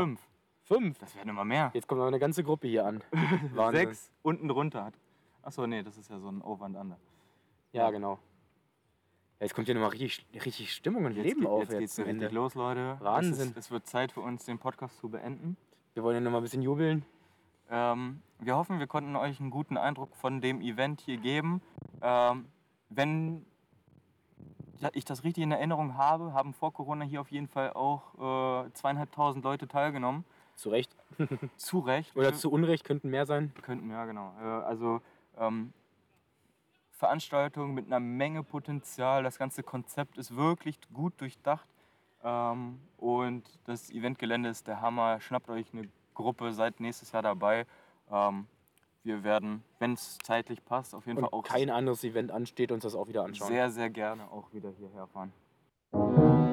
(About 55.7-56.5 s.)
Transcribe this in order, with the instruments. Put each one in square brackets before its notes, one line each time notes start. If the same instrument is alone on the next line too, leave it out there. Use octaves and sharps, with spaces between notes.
[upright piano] G#2 G#3 [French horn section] B2 F#3 B3
[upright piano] D#2 D#3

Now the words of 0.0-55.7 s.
Fünf. Fünf. Das werden immer mehr. Jetzt kommt noch eine ganze Gruppe hier an. Sechs unten drunter hat. Achso, nee, das ist ja so ein Over and Under. Ja, genau. Jetzt kommt hier nochmal richtig, richtig Stimmung und Leben geht, auf jetzt jetzt geht's richtig Ende. los, Leute. Wahnsinn. Es, ist, es wird Zeit für uns, den Podcast zu beenden. Wir wollen ja nochmal ein bisschen jubeln. Ähm, wir hoffen, wir konnten euch einen guten Eindruck von dem Event hier geben. Ähm, wenn ich das richtig in Erinnerung habe, haben vor Corona hier auf jeden Fall auch äh, zweieinhalbtausend Leute teilgenommen. Zu Recht. Zu Recht. Oder zu Unrecht könnten mehr sein. Könnten, ja, genau. Äh, also ähm, Veranstaltung mit einer Menge Potenzial. Das ganze Konzept ist wirklich gut durchdacht. Ähm, und das Eventgelände ist der Hammer. Schnappt euch eine Gruppe, seid nächstes Jahr dabei. Ähm, wir werden, wenn es zeitlich passt, auf jeden Und Fall auch kein anderes Event ansteht, uns das auch wieder anschauen. sehr, sehr gerne auch wieder hierher fahren.